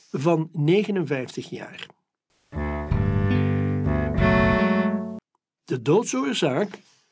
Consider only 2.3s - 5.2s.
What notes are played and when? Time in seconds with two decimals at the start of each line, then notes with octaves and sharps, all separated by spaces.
2.54 D2
2.91 D1 G2
3.30 D3 B3
3.85 D2
4.17 F#1 B1 F#3 A3
4.59 G#3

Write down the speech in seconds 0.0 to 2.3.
van 59 jaar.